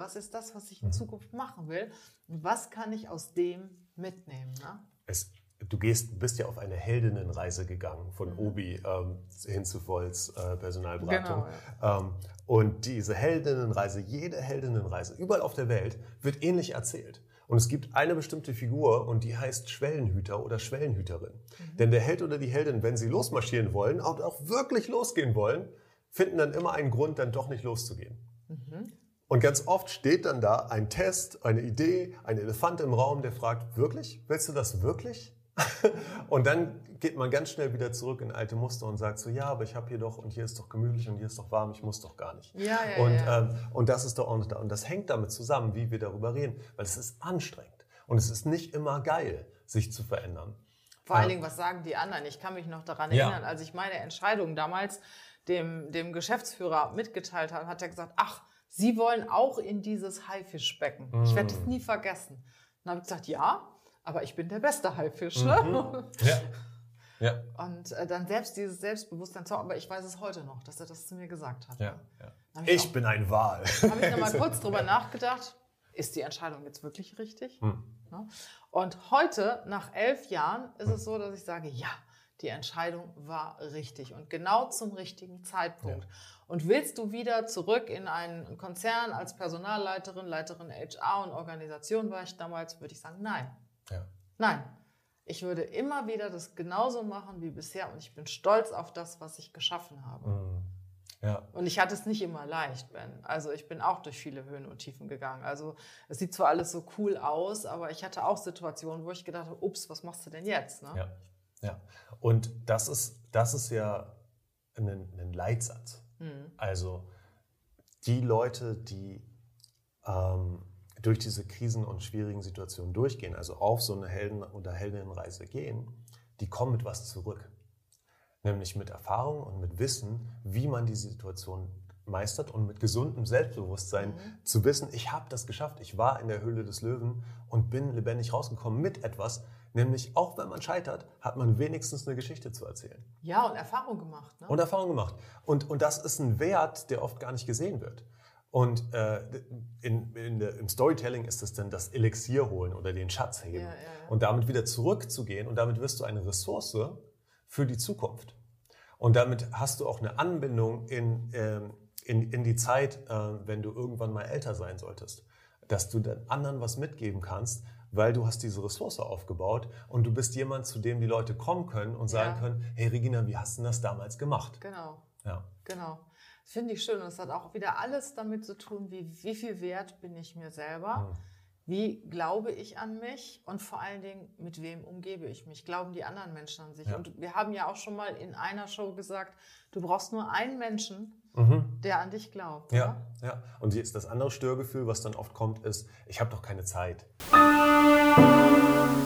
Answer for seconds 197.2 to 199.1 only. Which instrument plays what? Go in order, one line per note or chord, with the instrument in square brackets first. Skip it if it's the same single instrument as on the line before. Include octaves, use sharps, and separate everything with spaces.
[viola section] D4 [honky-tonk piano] D#6 A6
[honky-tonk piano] C#3 B3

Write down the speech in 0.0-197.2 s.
Was ist das, was ich in mhm. Zukunft machen will? Und was kann ich aus dem mitnehmen? Ne? Es, du gehst, bist ja auf eine Heldinnenreise gegangen von mhm. Obi ähm, hin zu Volz äh, Personalberatung. Genau, ja. ähm, und diese Heldinnenreise, jede Heldinnenreise, überall auf der Welt, wird ähnlich erzählt. Und es gibt eine bestimmte Figur und die heißt Schwellenhüter oder Schwellenhüterin. Mhm. Denn der Held oder die Heldin, wenn sie losmarschieren wollen und auch wirklich losgehen wollen, finden dann immer einen Grund, dann doch nicht loszugehen. Mhm. Und ganz oft steht dann da ein Test, eine Idee, ein Elefant im Raum, der fragt, wirklich? Willst du das wirklich? und dann geht man ganz schnell wieder zurück in alte Muster und sagt so, ja, aber ich habe hier doch und hier ist doch gemütlich und hier ist doch warm, ich muss doch gar nicht. Ja, ja, und, ja. Ähm, und das ist doch und, und das hängt damit zusammen, wie wir darüber reden, weil es ist anstrengend und es ist nicht immer geil, sich zu verändern. Vor allen Dingen, was sagen die anderen? Ich kann mich noch daran ja. erinnern, als ich meine Entscheidung damals dem, dem Geschäftsführer mitgeteilt habe, hat er gesagt, ach, Sie wollen auch in dieses Haifischbecken. Mm. Ich werde es nie vergessen. Dann habe ich gesagt, ja, aber ich bin der beste Haifisch. Ne? Mhm. Ja. Ja. Und äh, dann selbst dieses Selbstbewusstsein, aber ich weiß es heute noch, dass er das zu mir gesagt hat. Ja, ja. Ich, ich bin ein Wal. Habe ich nochmal kurz drüber nachgedacht, ist die Entscheidung jetzt wirklich richtig? Hm. Ja. Und heute, nach elf Jahren, ist hm. es so, dass ich sage, ja, die Entscheidung war richtig und genau zum richtigen Zeitpunkt. Ja. Und willst du wieder zurück in einen Konzern als Personalleiterin, Leiterin HR und Organisation war ich damals, würde ich sagen, nein. Ja. Nein. Ich würde immer wieder das genauso machen wie bisher und ich bin stolz auf das, was ich geschaffen habe. Mhm. Ja. Und ich hatte es nicht immer leicht, Ben. Also ich bin auch durch viele Höhen und Tiefen gegangen. Also es sieht zwar alles so cool aus, aber ich hatte auch Situationen, wo ich gedacht habe, ups, was machst du denn jetzt? Ne? Ja. ja. Und das ist, das ist ja ein, ein Leitsatz. Mhm. Also die Leute, die ähm, durch diese Krisen und schwierigen Situationen durchgehen, also auf so eine Helden- oder Heldinnenreise gehen, die kommen mit was zurück. Nämlich mit Erfahrung und mit Wissen, wie man die Situation meistert und mit gesundem Selbstbewusstsein mhm. zu wissen, ich habe das geschafft, ich war in der Höhle des Löwen und bin lebendig rausgekommen mit etwas, nämlich auch wenn man scheitert, hat man wenigstens eine Geschichte zu erzählen. Ja, und Erfahrung gemacht. Ne? Und Erfahrung gemacht. Und, und das ist ein Wert, der oft gar nicht gesehen wird. Und äh, in, in der, im Storytelling ist es dann das Elixier holen oder den Schatz heben ja, ja, ja. und damit wieder zurückzugehen und damit wirst du eine Ressource für die Zukunft. Und damit hast du auch eine Anbindung in, ähm, in, in die Zeit, äh, wenn du irgendwann mal älter sein solltest, dass du den anderen was mitgeben kannst, weil du hast diese Ressource aufgebaut und du bist jemand, zu dem die Leute kommen können und sagen können, hey Regina, wie hast du das damals gemacht? Genau. Ja. Genau. Das finde ich schön. Und es hat auch wieder alles damit zu tun, wie, wie viel Wert bin ich mir selber? Mhm. Wie glaube ich an mich? Und vor allen Dingen, mit wem umgebe ich mich? Glauben die anderen Menschen an sich? Ja. Und wir haben ja auch schon mal in einer Show gesagt, du brauchst nur einen Menschen, mhm. der an dich glaubt. Ja, oder? ja. Und jetzt das andere Störgefühl, was dann oft kommt, ist, ich habe doch keine Zeit.